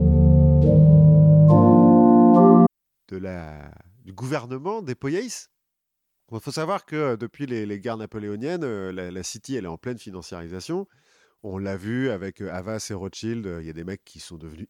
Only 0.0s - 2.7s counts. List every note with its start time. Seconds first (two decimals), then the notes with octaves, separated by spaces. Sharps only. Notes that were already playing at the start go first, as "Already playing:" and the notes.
Already playing: D#2 D3 F3
0.63 G#2 D#3 G3
1.49 F3 A#3 D4 F4
2.35 F3 A#3 G4